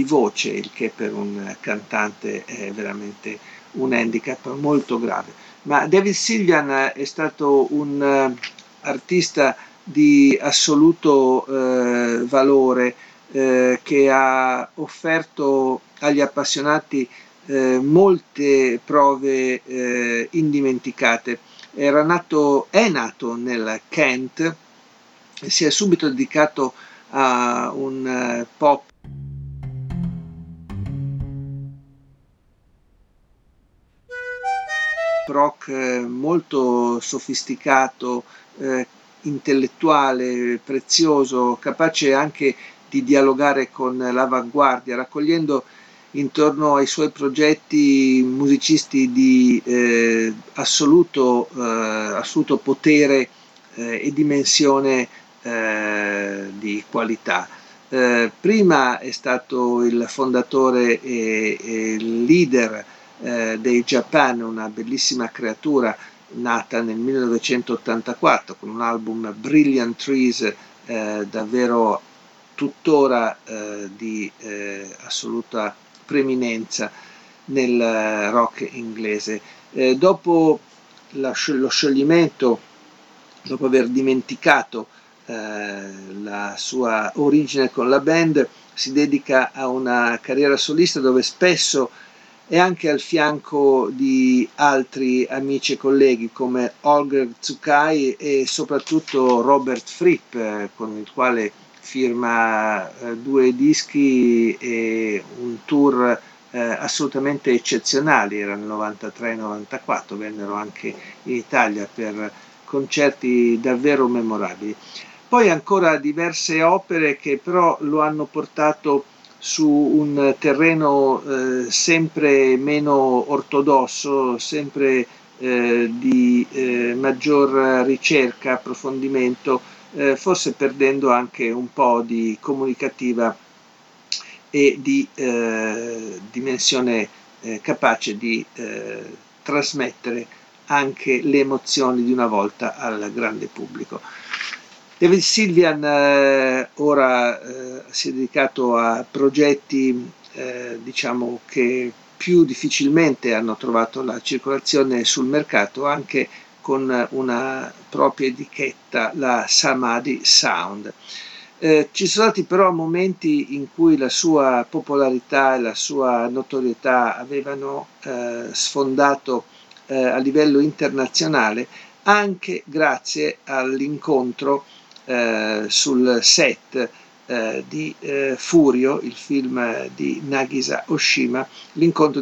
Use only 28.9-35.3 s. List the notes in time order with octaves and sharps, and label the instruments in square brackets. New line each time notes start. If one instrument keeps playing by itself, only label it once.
[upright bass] C#2
C3
F3
E2
G2
C#3
C#3
[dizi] B4
G5
D#5
E5